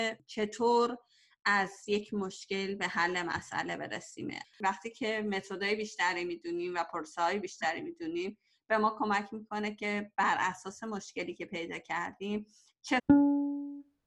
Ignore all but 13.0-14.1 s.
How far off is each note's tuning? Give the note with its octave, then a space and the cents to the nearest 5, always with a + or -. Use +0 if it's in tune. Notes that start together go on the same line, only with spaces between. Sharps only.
C#4 +45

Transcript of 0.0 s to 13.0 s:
چطور از یک مشکل به حل مسئله برسیمه وقتی که متدای بیشتری می‌دونیم و پرسه بیشتری می‌دونیم به ما کمک می‌کنه که بر اساس مشکلی که پیدا کردیم چه